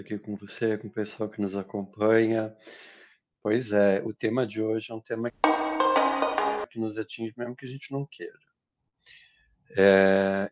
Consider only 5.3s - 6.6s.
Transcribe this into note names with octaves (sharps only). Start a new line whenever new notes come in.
D#4
C5
C#4 D#5
D#5
G#3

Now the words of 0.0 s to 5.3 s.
aqui com você, com o pessoal que nos acompanha. Pois é, o tema de hoje é um tema